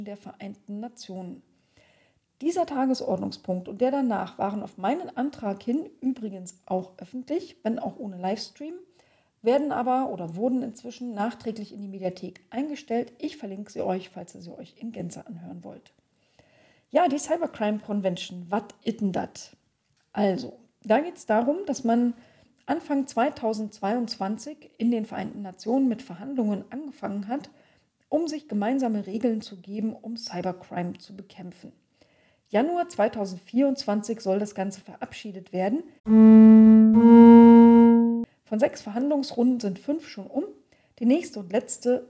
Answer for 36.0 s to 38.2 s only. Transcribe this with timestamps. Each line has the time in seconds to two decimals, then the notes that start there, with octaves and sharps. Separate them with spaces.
36.10 A3
36.98 A#3